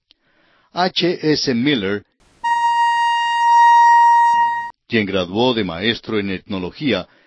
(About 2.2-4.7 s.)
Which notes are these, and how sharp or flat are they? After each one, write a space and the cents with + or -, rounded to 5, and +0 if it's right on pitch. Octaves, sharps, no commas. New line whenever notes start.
A#5 +15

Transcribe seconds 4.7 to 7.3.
quien graduó de maestro en etnología,